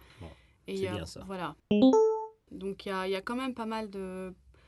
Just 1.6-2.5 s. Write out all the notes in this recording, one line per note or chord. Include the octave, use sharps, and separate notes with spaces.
G#3
C4
A4